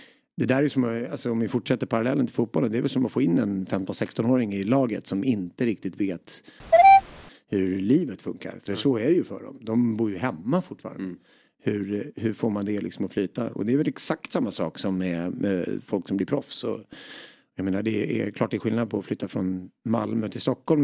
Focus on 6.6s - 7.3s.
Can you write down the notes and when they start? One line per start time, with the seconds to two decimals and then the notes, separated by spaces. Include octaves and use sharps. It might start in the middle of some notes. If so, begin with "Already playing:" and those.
6.73 E5
6.78 F5
6.83 G5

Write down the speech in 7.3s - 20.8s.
hur livet funkar. För så är det ju för dem. De bor ju hemma fortfarande. Hur, hur får man det liksom att flyta? Och det är väl exakt samma sak som med, med folk som blir proffs. Och, jag menar det är klart det är skillnad på att flytta från Malmö till Stockholm